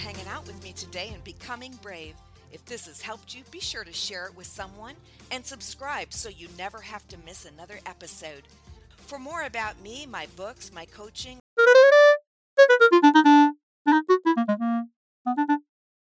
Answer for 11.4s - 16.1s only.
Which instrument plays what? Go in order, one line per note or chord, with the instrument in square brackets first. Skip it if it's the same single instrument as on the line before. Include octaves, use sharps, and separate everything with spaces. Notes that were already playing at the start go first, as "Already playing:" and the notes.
[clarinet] A#4
B4
C5
C#5
D5
C#5
B4
A#4
F4
D4
D#4
D4
D4
D#4
F#4
E4
A#3
G#3
A#3
B3
D4
D4